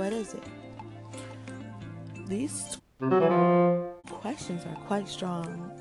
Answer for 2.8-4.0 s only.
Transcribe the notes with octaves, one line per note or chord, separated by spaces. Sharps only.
C3
F#3
E3
F3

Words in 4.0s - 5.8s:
questions are quite strong.